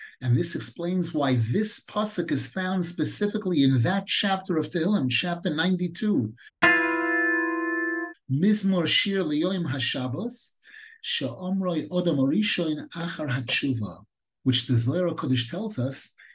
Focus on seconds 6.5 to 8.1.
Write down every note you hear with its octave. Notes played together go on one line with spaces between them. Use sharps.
E4 F4 B4 F5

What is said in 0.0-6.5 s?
and this explains why this pasuk is found specifically in that chapter of Tehillim, chapter 92,